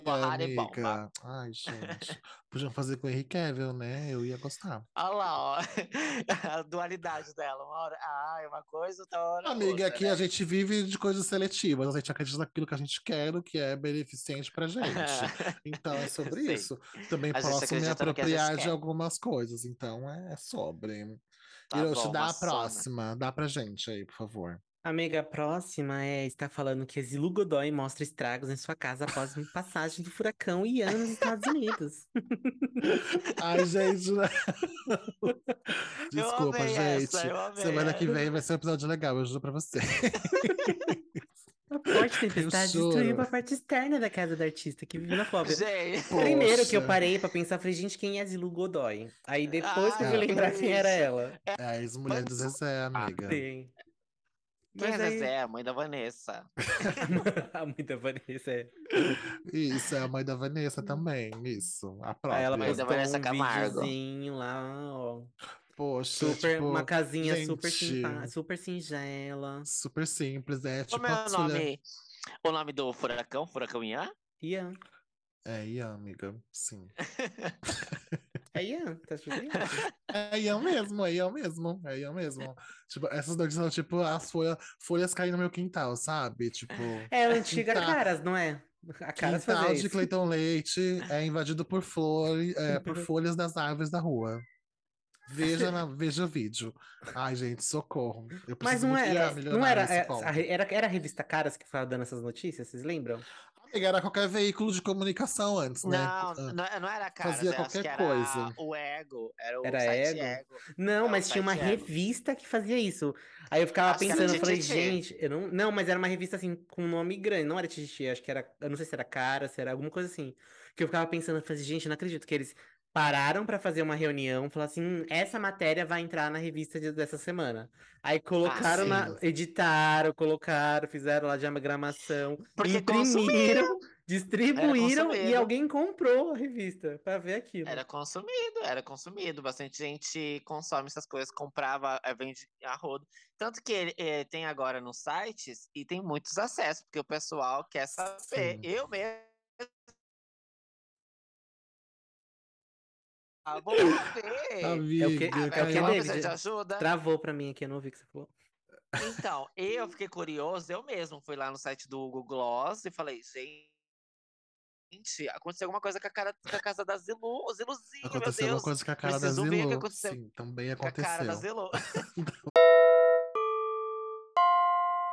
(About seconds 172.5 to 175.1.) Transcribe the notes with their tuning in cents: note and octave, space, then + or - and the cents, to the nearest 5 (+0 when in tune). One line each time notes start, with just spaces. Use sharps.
B4 +10 E5 +0
A4 +0 D6 +0
F5 +15 C6 +10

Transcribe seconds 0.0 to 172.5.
porrada e bomba. amiga. Ai, gente. Podiam fazer com o Henry Cavill, né? Eu ia gostar. Olha lá, ó. A dualidade dela. Uma hora, ah, é uma coisa, outra hora Amiga, outra, aqui né? a gente vive de coisas seletivas. A gente acredita naquilo que a gente quer, o que é beneficente pra gente. Então é sobre Sim. isso. Também posso me que gente apropriar de quer. algumas coisas. Então é sobre. Tá Hiroshi, bom, dá uma a próxima. Dá pra gente aí, por favor. Amiga, a próxima é está falando que Zilu Godoy mostra estragos em sua casa após passagem do furacão Ian nos Estados Unidos. Ai, gente, né? Desculpa, gente. essa, Semana que essa. vem vai ser um episódio legal, eu juro pra você. A forte tempestade destruiu a parte externa da casa da artista que vive na Flórida. Gente, Primeiro que eu Poxa. parei pra pensar, falei, gente, quem é Zilu Godoy? Aí depois que eu Ah, fui lembrar quem era ela. É a ex-mulher do Zezé, amiga. Sim. quem é Mas aí, Zezé? A mãe da Vanessa. a mãe da Vanessa é. Isso, é a mãe da Vanessa também, isso. A Aí ela própria. Mãe da Vanessa um Camargo. lá, ó. Poxa, Super, tipo, uma casinha super gente, simpática, super singela. super simples, é tipo Como é o filha- nome? O nome do furacão? Furacão Ian? Ian. É Ian, amiga, sim. É Ian, tá chutando? É Ian mesmo, é Ian mesmo, é Ian mesmo. Tipo, essas notícias são tipo as folhas, folhas caindo no meu quintal, sabe? Tipo, É a antiga Quintal- Caras, não é? A Caras quintal de. Cleiton Leite é invadido por flores, é, por folhas das árvores da rua. Veja, na, veja o vídeo. Ai, gente, socorro. Eu Mas preciso não muito era, não era, é, era, era a revista Caras que ficava dando essas notícias, vocês lembram? Amiga, Era qualquer veículo de comunicação antes, né? Não, Ah, não, não era Caras, Fazia qualquer que era coisa. o Ego, era o Era site Ego? Ego. Não, o mas tinha uma Ego. revista que fazia isso. Aí eu ficava Acho era pensando, eu falei, gente, eu não, não, mas era uma revista assim com nome grande, não era Tititi, acho que era, eu não sei se era Cara, se era alguma coisa assim. Que eu ficava pensando, eu falei, gente, eu não acredito que eles pararam pra fazer uma reunião, falaram assim, "Hum, essa matéria vai entrar na revista de- dessa semana. Aí colocaram Ah, na, editaram, colocaram, fizeram lá diagramação, Porque imprimiram, distribuíram e alguém comprou a revista pra ver aquilo. Era consumido, era consumido. Bastante gente consome essas coisas, comprava, eh, vende a rodo. Tanto que ele eh, tem agora nos sites e tem muitos acessos, porque o pessoal quer saber. Sim. Eu mesmo. Ah, vou ver. Amiga, É o? Ah, É o uma David? pessoa de ajuda. Travou pra mim aqui, eu não ouvi o que você falou. Então, eu fiquei curioso, eu mesmo fui lá no site do Google Gloss e falei, gente, aconteceu alguma coisa com a, cara, com a casa da Zilu, Ziluzinho, meu Aconteceu Deus. alguma coisa com a cara da preciso ver o que Zilu. aconteceu Sim, também Com a cara da aconteceu. Zilu.